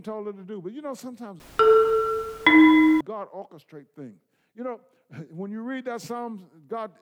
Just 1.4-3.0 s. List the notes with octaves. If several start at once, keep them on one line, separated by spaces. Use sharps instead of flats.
A4
D#4